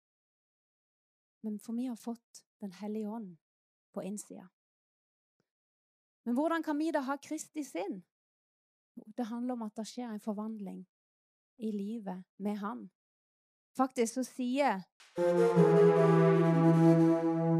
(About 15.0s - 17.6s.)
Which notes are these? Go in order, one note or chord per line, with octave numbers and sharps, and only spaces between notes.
F3 C5
A#4
E3 G#4
G#4
G4
F4
E4
C#4
E4
E4
E4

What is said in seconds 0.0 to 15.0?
Men for vi har fått Den hellige ånd på innsida. Men hvordan kan vi da ha Kristi sinn? Det handler om at det skjer en forvandling i livet med Han. Faktisk så sier